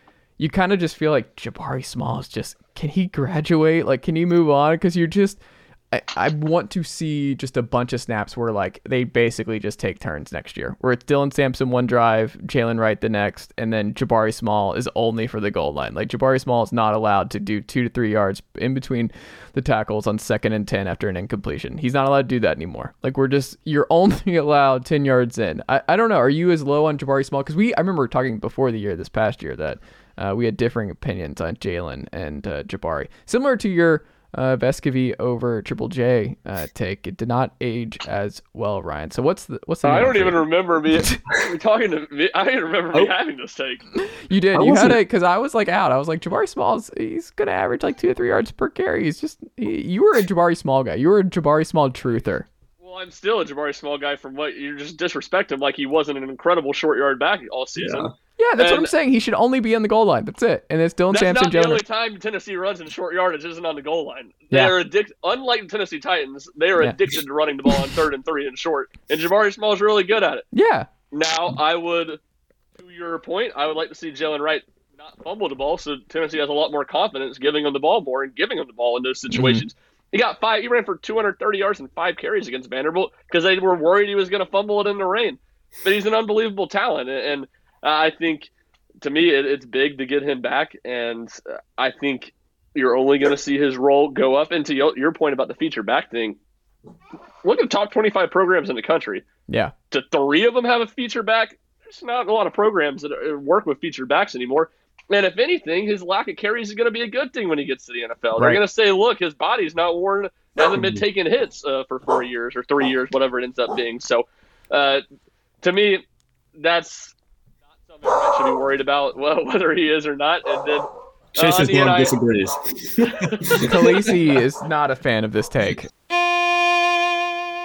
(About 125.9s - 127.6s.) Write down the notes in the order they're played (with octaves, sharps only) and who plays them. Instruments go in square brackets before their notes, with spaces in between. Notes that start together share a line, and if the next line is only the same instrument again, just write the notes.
[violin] F4